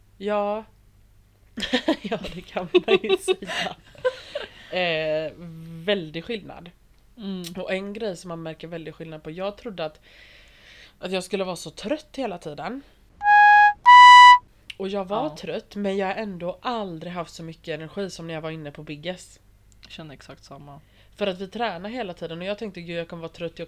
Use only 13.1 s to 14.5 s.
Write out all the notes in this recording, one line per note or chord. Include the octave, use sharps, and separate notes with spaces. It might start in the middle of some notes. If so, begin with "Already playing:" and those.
G#5
B5